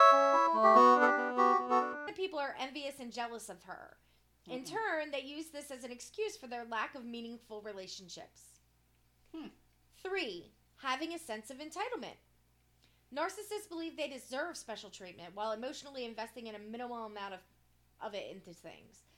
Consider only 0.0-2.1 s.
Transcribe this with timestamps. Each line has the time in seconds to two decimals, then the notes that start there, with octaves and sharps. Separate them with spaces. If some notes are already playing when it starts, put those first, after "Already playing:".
Already playing: C#5 E5
0.12 C#4
0.33 E4
0.54 A3
0.63 G4
0.75 B3 F#4
0.96 D4
1.02 A4
1.06 G4
1.17 B3
1.37 F#4 G4
1.59 B3
1.70 F#4 A4
1.81 D4